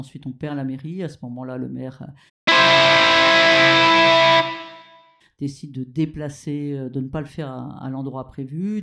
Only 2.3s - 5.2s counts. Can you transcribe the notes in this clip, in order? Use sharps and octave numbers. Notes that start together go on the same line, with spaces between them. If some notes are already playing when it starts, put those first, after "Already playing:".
E4 C5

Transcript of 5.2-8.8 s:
décide de déplacer, de ne pas le faire à, à l'endroit prévu.